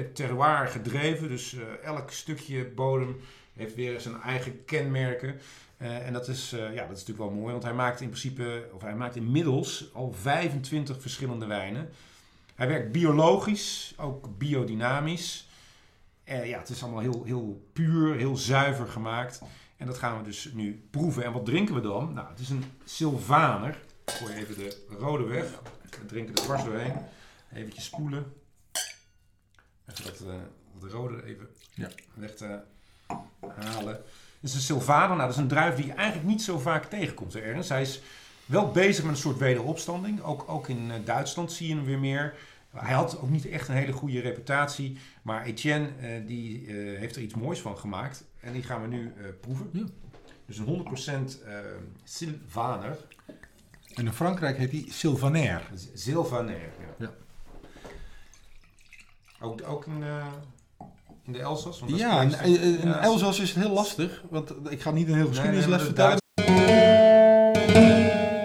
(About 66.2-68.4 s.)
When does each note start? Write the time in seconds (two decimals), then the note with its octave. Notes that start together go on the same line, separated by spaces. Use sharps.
66.38 G#3
66.48 F#3
66.57 G#3
66.68 A3
67.55 G#3
67.69 G#3
67.75 A3
67.81 G#3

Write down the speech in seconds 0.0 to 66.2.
Terroir gedreven. Dus elk stukje bodem heeft weer zijn eigen kenmerken. Eh, en dat is, eh, ja, dat is natuurlijk wel mooi. Want hij maakt in principe, of hij maakt inmiddels al 25 verschillende wijnen. Hij werkt biologisch, ook biodynamisch. Eh, ja, het is allemaal heel, heel puur, heel zuiver gemaakt. En dat gaan we dus nu proeven. En wat drinken we dan? Nou, het is een Sylvaner. Ik gooi even de rode weg. We drinken er dwars doorheen. Eventjes spoelen. Even dat, dat rode even Ja. weg te halen. Is een. Nou, dat is een druif die je eigenlijk niet zo vaak tegenkomt, Ernst. Hij is wel bezig met een soort wederopstanding. Ook, ook in eh, Duitsland zie je hem weer meer. Hij had ook niet echt een hele goede reputatie. Maar Etienne eh, die, eh, heeft er iets moois van gemaakt. En die gaan we nu proeven. Ja. Dus een 100% eh Sylvaner. En in Frankrijk heet die Sylvaner. Sylvaner, ja. Ja. Ook, ook eh, in de Elzas? Want Ja, in, Elzas is het heel lastig. Want ik ga niet een Nee, geschiedenisles nee, vertellen.